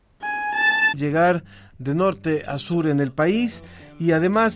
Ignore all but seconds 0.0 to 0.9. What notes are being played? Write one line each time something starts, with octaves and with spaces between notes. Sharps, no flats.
G#5
A5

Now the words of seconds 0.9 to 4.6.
llegar de norte a sur en el país y además